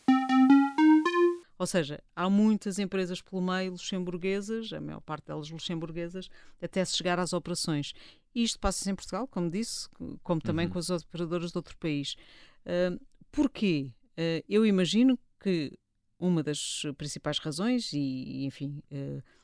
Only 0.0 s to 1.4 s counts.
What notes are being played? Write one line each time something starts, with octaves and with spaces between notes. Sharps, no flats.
C4
C4
C#4
D#4
F4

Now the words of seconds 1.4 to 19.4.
Ou seja, há muitas empresas pelo meio luxemburguesas, a maior parte delas luxemburguesas, até se chegar às operações. Isto passa-se em Portugal, como disse, como também uhum. com as operadoras de outro país. Uh, porquê? Uh, eu imagino que uma das principais razões, e enfim, uh,